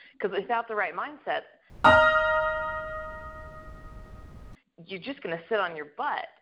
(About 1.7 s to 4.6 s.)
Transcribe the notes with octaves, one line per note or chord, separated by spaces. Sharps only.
D#5 A#5 F6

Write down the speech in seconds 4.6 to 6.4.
you're just going to sit on your butt.